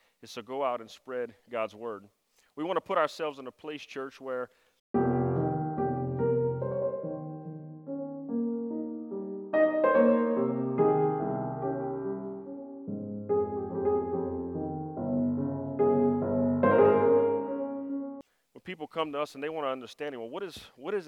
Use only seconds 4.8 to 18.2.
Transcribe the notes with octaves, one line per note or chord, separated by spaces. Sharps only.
F1 G4
D#3
F1 G4
F1 A#4
G3 C5
C#5
C5
D#3
D#3
C#4
A#3
D#4
G3
D#4 D#5
C5
A#3 C#5
C3
D#3 G#4
C2
C#4 G4
G3
C#4
G#2
F2 G#4
G4
F2 G4
G#4
F2 G4
D#3
G1
C#3
G1 G#4
G1
G#1 C5
A#4
G#4
A#4
C#4
C#4
C#4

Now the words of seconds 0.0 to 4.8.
is to go out and spread God's word. We want to put ourselves in a place, church, where